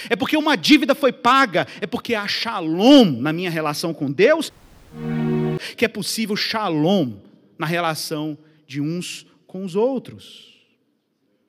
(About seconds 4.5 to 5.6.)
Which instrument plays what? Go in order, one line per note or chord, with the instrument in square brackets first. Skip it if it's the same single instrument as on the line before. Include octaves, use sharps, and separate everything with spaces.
[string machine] D#3 A#3 F#4